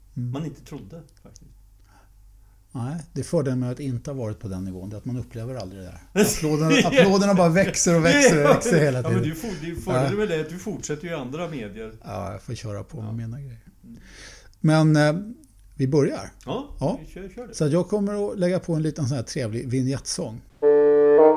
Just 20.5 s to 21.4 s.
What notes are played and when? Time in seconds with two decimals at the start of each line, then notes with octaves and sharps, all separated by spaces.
20.63 D3
21.19 D#3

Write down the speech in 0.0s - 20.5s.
Mm. Man inte trodde faktiskt. Nej, det är fördelen med att inte ha varit på den nivån, det är att man upplever aldrig det där. Applåderna, applåderna bara växer och växer och växer hela tiden. Ja, men du, fördelen med det är att du fortsätter ju i andra medier. Ja, jag får köra på med mina grejer. Men eh, vi börjar. Ja, ja. Kör, kör det. Så jag kommer att lägga på en liten sån här trevlig vignettsång.